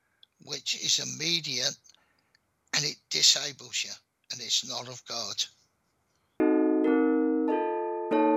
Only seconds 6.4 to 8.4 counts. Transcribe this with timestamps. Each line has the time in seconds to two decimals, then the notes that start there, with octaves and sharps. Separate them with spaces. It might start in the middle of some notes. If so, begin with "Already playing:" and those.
Already playing: C4 D#4 F#4 A4 D#5
6.84 C4 D#4 A#4
7.48 F4 A4 D#5 A5
8.11 A#3 D#4 A4 C#5 A5